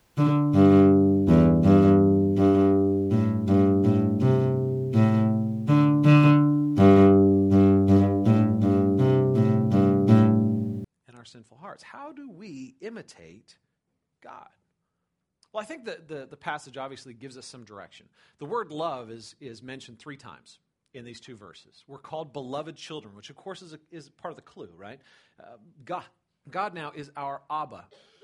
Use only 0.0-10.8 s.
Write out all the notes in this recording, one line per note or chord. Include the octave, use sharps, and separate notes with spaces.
D3
G2
E2
G2
G2
A2
G2
A2
C3
A2
D3
D3
G2
G2
G2
A2
G2
C3
A2
G2
A2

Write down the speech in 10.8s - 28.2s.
in our sinful hearts. How do we imitate God? Well, I think the, the, the, passage obviously gives us some direction. The word love is, is mentioned three times in these two verses. We're called beloved children, which of course is, a, is part of the clue, right? Uh, God, God now is our Abba,